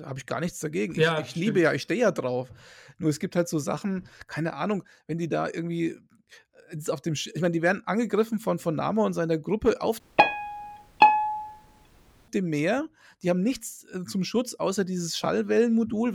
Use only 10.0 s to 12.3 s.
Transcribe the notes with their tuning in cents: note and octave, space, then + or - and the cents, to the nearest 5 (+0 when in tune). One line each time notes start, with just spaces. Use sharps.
G#5 +0
G#5 +45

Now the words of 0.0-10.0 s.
da habe ich gar nichts dagegen. Ja, ich, ich liebe ja, ich stehe ja drauf. Nur es gibt halt so Sachen, keine Ahnung, wenn die da irgendwie auf dem, ich meine, die werden angegriffen von, von Nama und seiner Gruppe auf